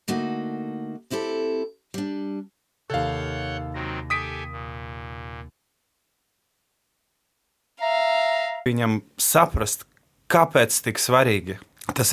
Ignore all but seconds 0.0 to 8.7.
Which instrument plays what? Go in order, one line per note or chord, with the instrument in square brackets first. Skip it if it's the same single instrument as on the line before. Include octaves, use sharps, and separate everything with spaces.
[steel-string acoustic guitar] D3 A3 A#3 D#4 F#4
D2 C4 E4 G4 A4
G3 D4
[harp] D#2 C3 [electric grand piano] A4 F5 [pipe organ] C#5 F#5 G6
[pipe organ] D#3 F#3 C4 [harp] A#6 D#7
[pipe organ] G4 A4 G#5 [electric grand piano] D#6 B6 D7
[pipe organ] A#2
[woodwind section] E5 A#5 [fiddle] F5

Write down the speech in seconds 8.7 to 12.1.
viņam saprast, kāpēc tik svarīgi Tas